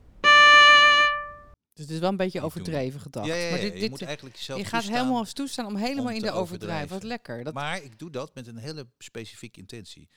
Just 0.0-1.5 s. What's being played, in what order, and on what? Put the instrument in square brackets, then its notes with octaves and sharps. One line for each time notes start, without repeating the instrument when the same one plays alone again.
[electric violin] D5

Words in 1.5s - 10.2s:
Dus het is wel een beetje niet doen. overdreven gedacht. Ja, ja, ja, maar dit, je dit, moet eigenlijk jezelf je gaat helemaal toestaan om helemaal om in de overdrijven. Wat lekker. Dat, Maar ik doe dat met een hele specifieke intentie.